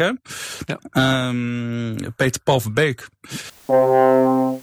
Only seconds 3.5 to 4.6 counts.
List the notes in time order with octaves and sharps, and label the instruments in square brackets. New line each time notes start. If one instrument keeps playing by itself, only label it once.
[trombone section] C3 C4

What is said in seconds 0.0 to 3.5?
Hè? Ja. Um, Peter Paul Verbeek.